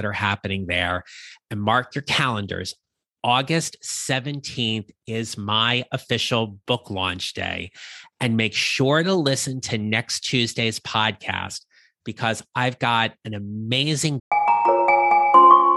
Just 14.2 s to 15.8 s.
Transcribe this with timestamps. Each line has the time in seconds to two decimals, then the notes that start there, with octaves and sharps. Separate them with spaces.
14.32 G#5
14.48 A#5
14.65 F4 A#4 C#5 A#5
14.88 G#5
15.11 G#5
15.34 C#4 F4 C5 C6
15.51 C#6